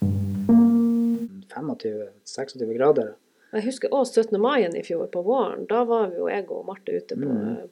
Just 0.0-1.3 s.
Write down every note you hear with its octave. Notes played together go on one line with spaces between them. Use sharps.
G2
A#3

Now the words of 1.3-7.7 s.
25-26 grader. Jeg husker òg 17. mai i fjor, på våren. Da var vi jo jeg og Marte ute på, Mm.